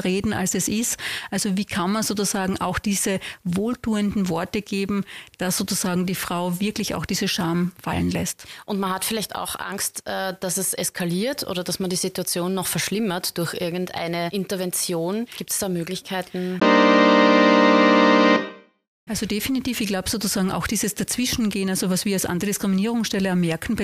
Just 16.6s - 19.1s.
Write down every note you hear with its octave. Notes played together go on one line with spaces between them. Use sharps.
G3 A#3 D4 D#4 C5